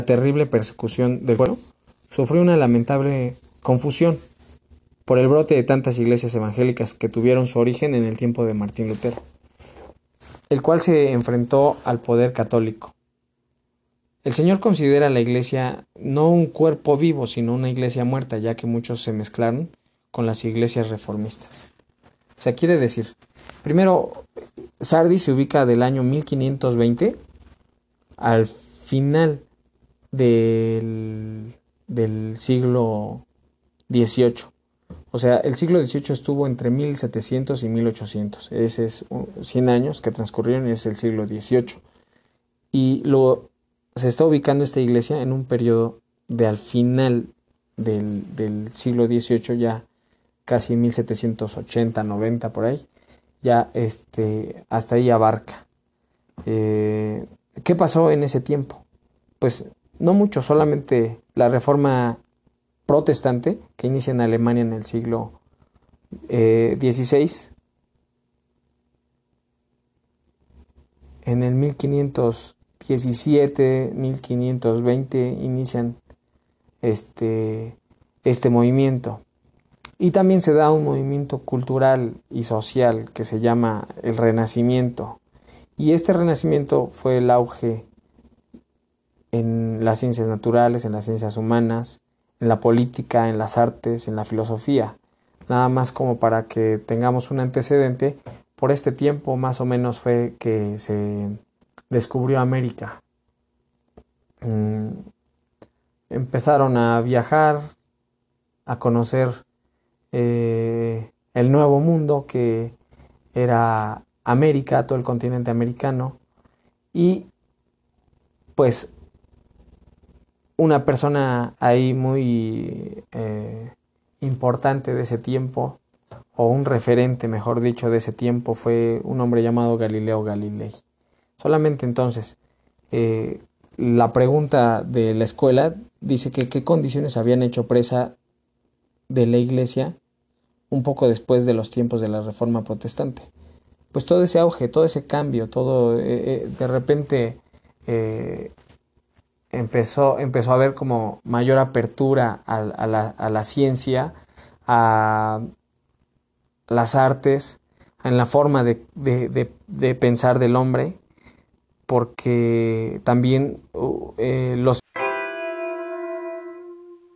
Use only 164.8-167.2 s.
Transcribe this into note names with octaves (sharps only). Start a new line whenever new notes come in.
E4 F4 G4 B4 C5 E5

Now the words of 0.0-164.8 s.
terrible persecución del pueblo sufrió una lamentable confusión por el brote de tantas iglesias evangélicas que tuvieron su origen en el tiempo de Martín Lutero, el cual se enfrentó al poder católico. El Señor considera la iglesia no un cuerpo vivo, sino una iglesia muerta, ya que muchos se mezclaron con las iglesias reformistas. O sea, quiere decir, Primero, Sardis se ubica del año 1520 al final del, del siglo XVIII. O sea, el siglo XVIII estuvo entre 1700 y 1800. Ese es 100 años que transcurrieron y es el siglo XVIII. Y lo, se está ubicando esta iglesia en un periodo de al final del, siglo XVIII, ya casi 1780, 90 por ahí ya este, hasta ahí abarca. Eh, ¿Qué pasó en ese tiempo? Pues no mucho, solamente la reforma protestante que inicia en Alemania en el siglo XVI. Eh, en el 1517, 1520 inician este, este movimiento. Y también se da un movimiento cultural y social que se llama el Renacimiento. Y este Renacimiento fue el auge en las ciencias naturales, en las ciencias humanas, en la política, en las artes, en la filosofía. Nada más como para que tengamos un antecedente, por este tiempo más o menos fue que se descubrió América. Mm, empezaron a viajar, a conocer eh, el nuevo mundo que era América, todo el continente americano, y pues una persona ahí muy eh, importante de ese tiempo, o un referente, mejor dicho, de ese tiempo, fue un hombre llamado Galileo Galilei. Solamente entonces, eh, la pregunta de la escuela dice que qué condiciones habían hecho presa de la iglesia un poco después de los tiempos de la Reforma Protestante. Pues todo ese auge, todo ese cambio, todo eh, de repente empezó, empezó a haber como mayor apertura a, la, ciencia, a las artes, en la forma de, de, pensar del hombre, porque también uh, los